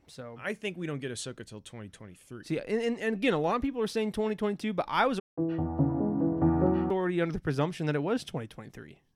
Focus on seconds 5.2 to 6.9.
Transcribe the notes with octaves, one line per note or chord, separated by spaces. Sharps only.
E3
E2
C#3
G#3
E3
E2
F#3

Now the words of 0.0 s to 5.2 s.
So I think we don't get Ahsoka till 2023. See, and, and, and again, a lot of people are saying 2022, but I was